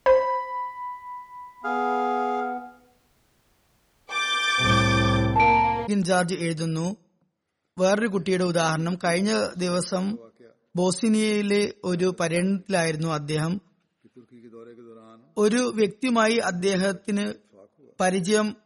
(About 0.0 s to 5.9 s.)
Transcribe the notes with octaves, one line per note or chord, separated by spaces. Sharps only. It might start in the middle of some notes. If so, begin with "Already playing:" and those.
C5 B5
B3 G#4 F5
D6 G6 A6
C2 A2
A#3 A5 D7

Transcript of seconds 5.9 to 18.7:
ഇൻചാർജ് എഴുതുന്നു. വേറൊരു കുട്ടിയുടെ ഉദാഹരണം കഴിഞ്ഞ ദിവസം ബോസിനിയയിലെ ഒരു പര്യടനത്തിലായിരുന്നു അദ്ദേഹം. ഒരു വ്യക്തിയുമായി അദ്ദേഹത്തിന് പരിചയം